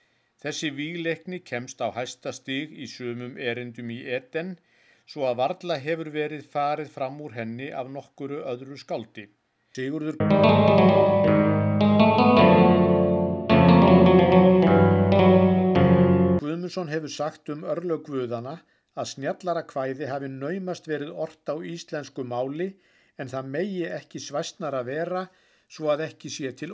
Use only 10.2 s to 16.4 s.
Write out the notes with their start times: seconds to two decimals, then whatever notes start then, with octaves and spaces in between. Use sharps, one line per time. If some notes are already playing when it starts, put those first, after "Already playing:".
Already playing: G#2 D#3
10.30 G3
10.44 A3
10.49 G#3
10.68 G3
10.78 F#3
10.89 G3
11.24 G#2 D#3
11.81 G#3
12.00 A3
12.18 B3
12.37 F#2 D3 F3 A3
13.50 F2 C#3 F3 A3
13.69 A#3
13.82 G3
13.88 F#3
14.06 F#3
14.19 F3
14.32 F#3
14.62 G2 E3
15.12 G3
15.19 F#3
15.75 F#2 C#3 F3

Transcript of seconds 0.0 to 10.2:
Þessi výleikni kemst á hæsta stig í sumum erindum í eten svo að varla hefur verið farið fram úr henni af nokkuru öðru skáldi. Sigurður